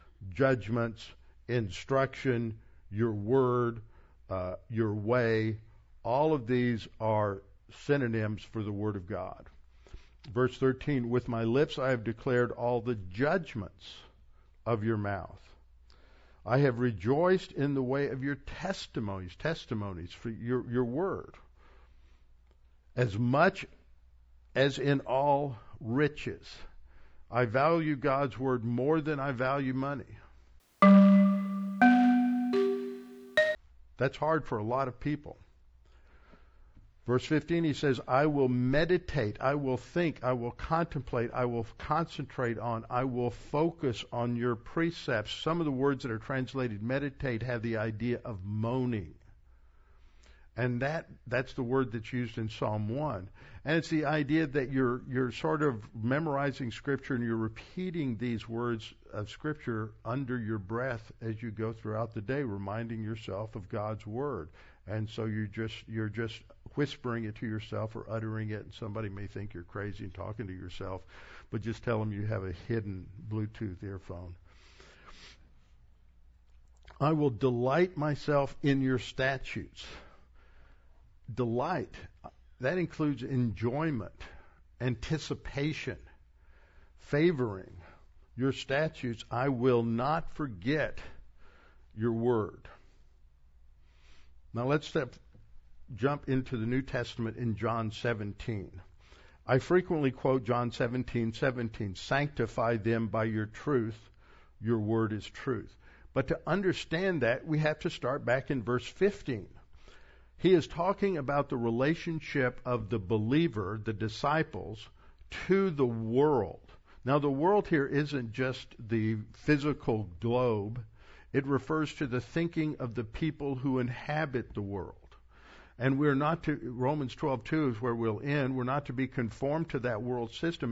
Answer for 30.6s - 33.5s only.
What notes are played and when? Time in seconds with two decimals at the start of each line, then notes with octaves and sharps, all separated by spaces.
30.82 G3
31.82 B3
32.53 G4
33.37 D#5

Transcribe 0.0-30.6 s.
judgments, instruction, your word, uh, your way, All of these are synonyms for the Word of God. Verse 13, with my lips I have declared all the judgments of your mouth. I have rejoiced in the way of your testimonies, testimonies for your, your word. As much as in all riches. I value God's word more than I value money.